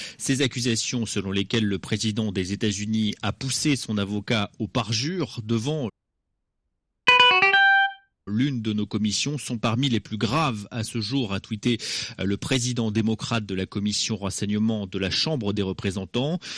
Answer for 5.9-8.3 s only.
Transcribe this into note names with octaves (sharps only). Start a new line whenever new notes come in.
B4
B4
F#4
G4
G5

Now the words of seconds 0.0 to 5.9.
Ces accusations selon lesquelles le président des États-Unis a poussé son avocat au parjure devant